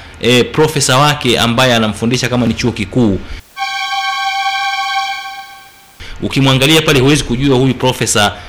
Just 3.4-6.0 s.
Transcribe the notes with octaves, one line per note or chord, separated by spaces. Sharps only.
G5 C#6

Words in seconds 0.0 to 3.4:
e, profesa wake ambaye anamfundisha kama ni chuo kikuu